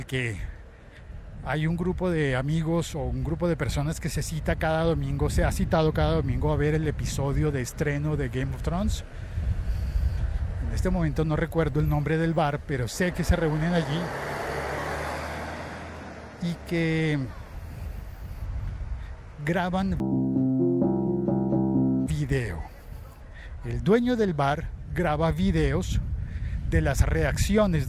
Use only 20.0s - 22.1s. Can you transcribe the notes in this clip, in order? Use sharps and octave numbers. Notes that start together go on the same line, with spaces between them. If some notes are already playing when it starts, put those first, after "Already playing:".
Already playing: C2
C3
C3
F3
C2
F3
C2
C2
C3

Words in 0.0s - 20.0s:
que hay un grupo de amigos o un grupo de personas que se cita cada domingo, se ha citado cada domingo a ver el episodio de estreno de Game of Thrones. En este momento no recuerdo el nombre del bar, pero sé que se reúnen allí y que graban